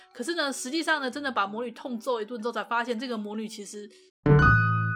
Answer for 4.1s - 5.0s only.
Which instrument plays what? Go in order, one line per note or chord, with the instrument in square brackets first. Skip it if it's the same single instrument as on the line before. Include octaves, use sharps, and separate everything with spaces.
[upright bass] C2 [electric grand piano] D3
[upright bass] A2 E3 [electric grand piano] D#6 F#6